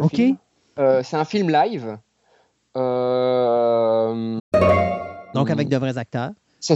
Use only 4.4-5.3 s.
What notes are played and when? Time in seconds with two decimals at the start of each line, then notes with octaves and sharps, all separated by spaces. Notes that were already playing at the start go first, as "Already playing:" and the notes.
4.54 D#5
4.61 C#5
4.69 F5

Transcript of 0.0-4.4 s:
film. Euh, c'est un film live. Euh,